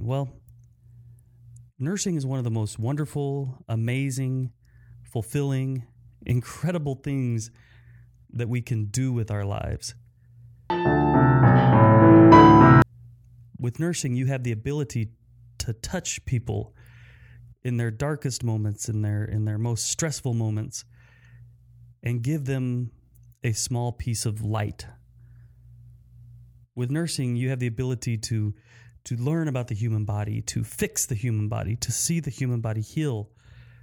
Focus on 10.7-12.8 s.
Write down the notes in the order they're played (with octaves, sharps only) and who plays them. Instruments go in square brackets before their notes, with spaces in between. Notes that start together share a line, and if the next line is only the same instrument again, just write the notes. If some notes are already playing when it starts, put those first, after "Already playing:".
Already playing: [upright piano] F3 A5
D2
C3
B1
A2
E3
D2 B5
C3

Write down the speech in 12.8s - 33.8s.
With nursing, you have the ability to touch people in their darkest moments, in their in their most stressful moments, and give them a small piece of light. With nursing, you have the ability to to learn about the human body, to fix the human body, to see the human body heal,